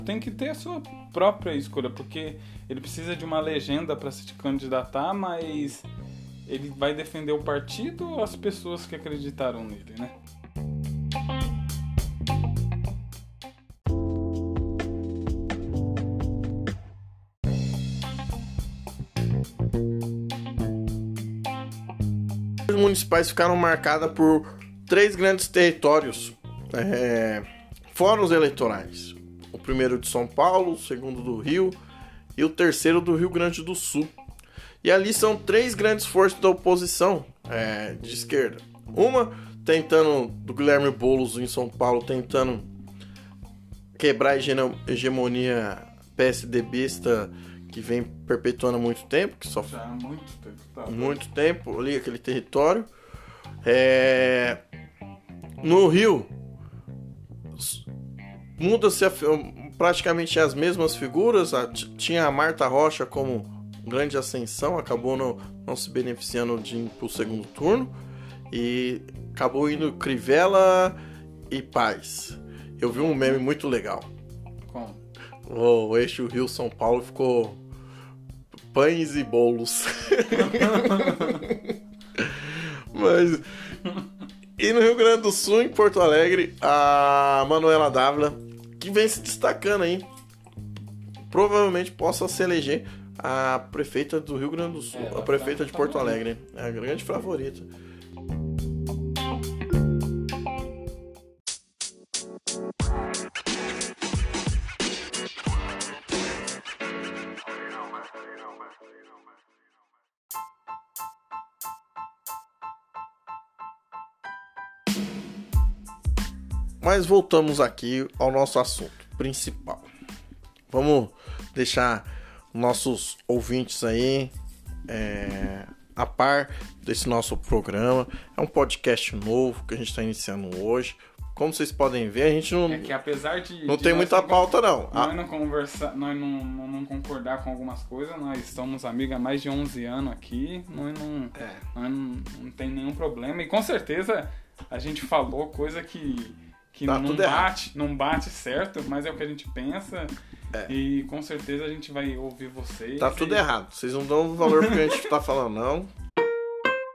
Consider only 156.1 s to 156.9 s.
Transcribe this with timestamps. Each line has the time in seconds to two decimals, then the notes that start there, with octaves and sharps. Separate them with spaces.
156.18 A#4
156.65 C5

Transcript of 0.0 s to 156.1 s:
tem que ter a sua própria escolha, porque ele precisa de uma legenda para se candidatar, mas ele vai defender o partido ou as pessoas que acreditaram nele, né? Municipais ficaram marcadas por três grandes territórios, é, fóruns eleitorais. O primeiro de São Paulo, o segundo do Rio e o terceiro do Rio Grande do Sul. E ali são três grandes forças da oposição é, de esquerda. Uma tentando, do Guilherme Boulos em São Paulo, tentando quebrar a hegemonia PSDBista que vem perpetuando há muito tempo, que só Já há muito tempo. Tá. muito tempo ali aquele território. É... No Rio muda-se praticamente as mesmas figuras. A, tinha a Marta Rocha como grande ascensão, acabou não, não se beneficiando de ir pro segundo turno e acabou indo Crivella e Paz. Eu vi um meme muito legal. Como? O eixo Rio São Paulo ficou pães e bolos. Mas e no Rio Grande do Sul, em Porto Alegre, a Manuela Dávila, que vem se destacando aí, provavelmente possa se eleger a prefeita do Rio Grande do Sul, É, a ela prefeita tá de Porto. Alegre. É a grande favorita. Mas voltamos aqui ao nosso assunto principal. Vamos deixar nossos ouvintes aí é, a par desse nosso programa. É um podcast novo que a gente está iniciando hoje. Como vocês podem ver, a gente não, É que apesar de. não de tem nós muita pauta, não. Nós Ah, não conversar, nós não, não, não concordar com algumas coisas, nós somos amigos há mais de 11 anos aqui, nós não, É. nós não, não tem nenhum problema. E com certeza a gente falou coisa que, que Tá não, bate, não bate certo, mas é o que a gente pensa. É. E com certeza a gente vai ouvir vocês. tá e- tudo errado. Vocês não dão valor porque a gente tá falando, não.